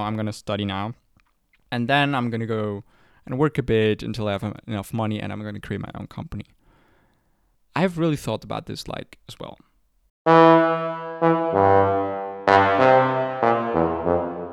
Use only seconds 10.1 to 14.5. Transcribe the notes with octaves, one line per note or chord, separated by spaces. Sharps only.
E3
E3
G2
G2
C3
A#2
E2
F2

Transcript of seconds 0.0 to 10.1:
I'm gonna study now, and then I'm gonna go and work a bit until I have enough money, and I'm gonna create my own company. I have really thought about this like as well,